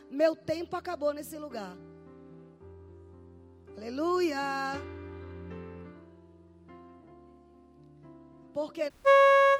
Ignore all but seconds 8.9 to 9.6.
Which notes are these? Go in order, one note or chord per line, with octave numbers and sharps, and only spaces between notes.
C#5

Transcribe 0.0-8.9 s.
Meu tempo acabou nesse lugar. Aleluia. Porque